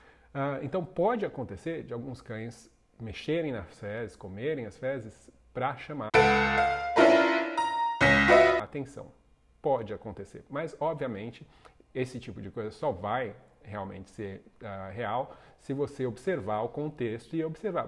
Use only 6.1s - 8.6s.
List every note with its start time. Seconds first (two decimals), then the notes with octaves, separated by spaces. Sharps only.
6.14 C#2 A4 B4 F#5 D7
6.58 F5
6.96 C#4 D4 E4 F4 A#4 B4
7.57 A#5
8.01 C#2 C#4 A#6 B6
8.28 F4 F#4 B4 D#5 E5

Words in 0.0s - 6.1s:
Uh, então pode acontecer de alguns cães mexerem nas fezes, comerem as fezes para chamar